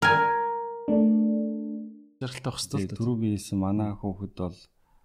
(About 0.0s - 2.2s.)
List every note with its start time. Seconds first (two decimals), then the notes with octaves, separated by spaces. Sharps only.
0.02 A#4 G#5
0.88 A3 D4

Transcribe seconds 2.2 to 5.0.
жаргалтай байх хэрэгтэй түрүү биесэн манай хүүхэд бол